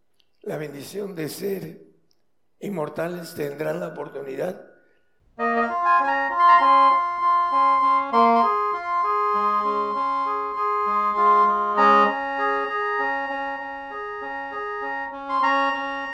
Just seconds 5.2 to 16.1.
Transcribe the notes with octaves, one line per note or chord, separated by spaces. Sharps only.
A#3 D#5
D#5
F5
F4
G#5
C#4 G#5
A#5
F4
C6
A#5
C#4 C6
F4
F4
C#4
C#4
A#3 C6
C6
G#4
F4
G#4
G#3
C#4
C#4
G#4
G#4
G#3
F4
G#3
C#4 A#5
C#4
G#4
G#4
C#4
C#4
C#4
G#4
C#4
G#4
C#4
C#4
C6
C#4 A#5
C#4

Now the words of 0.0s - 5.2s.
la bendición de ser inmortales, tendrán la oportunidad